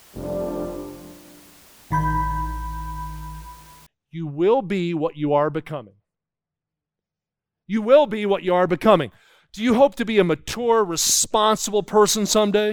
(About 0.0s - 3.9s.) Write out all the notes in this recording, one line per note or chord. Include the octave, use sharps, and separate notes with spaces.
F1 F3 G3 D4
A1 D#3 B5 G6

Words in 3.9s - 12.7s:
you will be what you are becoming. You will be what you are becoming. Do you hope to be a mature, responsible person someday?